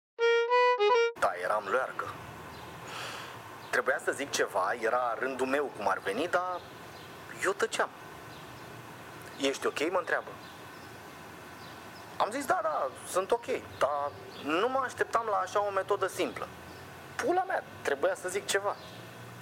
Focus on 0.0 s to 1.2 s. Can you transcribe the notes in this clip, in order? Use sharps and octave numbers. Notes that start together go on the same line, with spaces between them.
A#4
B4
G#4
B4
A#4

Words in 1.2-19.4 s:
Da, eram learcă. Trebuia să zic ceva, era rândul meu cum ar veni, dar eu tăceam. Ești ok? mă întreabă. Am zis, da, da, sunt ok, dar nu mă așteptam la așa o metodă simplă. Pula mea, trebuia să zic ceva.